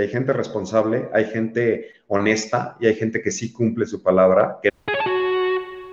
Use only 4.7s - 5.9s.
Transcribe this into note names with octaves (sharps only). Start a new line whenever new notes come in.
G#4
C#5
A5
F#4